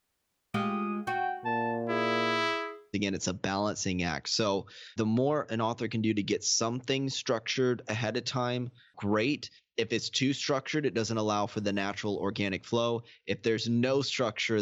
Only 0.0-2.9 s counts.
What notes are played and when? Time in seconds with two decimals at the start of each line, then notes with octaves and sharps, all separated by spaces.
0.54 G#3 F4 G4 D#6
1.07 F#4 G5
1.45 A#2 A5
1.90 E4 G#4